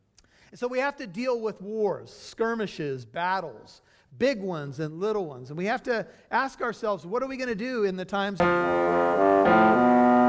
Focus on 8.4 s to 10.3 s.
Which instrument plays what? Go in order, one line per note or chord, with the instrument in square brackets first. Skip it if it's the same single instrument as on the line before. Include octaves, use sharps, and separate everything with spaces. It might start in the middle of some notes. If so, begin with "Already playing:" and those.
Already playing: [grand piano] F3
[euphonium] F2
F2
G2
[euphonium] A2 [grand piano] F3
[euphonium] B2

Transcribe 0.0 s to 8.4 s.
And so we have to deal with wars, skirmishes, battles, big ones and little ones. And we have to ask ourselves what are we going to do in the times